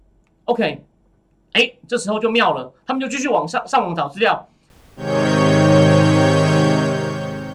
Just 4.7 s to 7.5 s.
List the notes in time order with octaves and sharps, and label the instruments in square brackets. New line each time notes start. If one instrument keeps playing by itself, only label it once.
[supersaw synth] G#2 C3 D#3 C#5 G6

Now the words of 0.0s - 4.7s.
OK，哎，这时候就妙了，他们就继续往上上网找资料。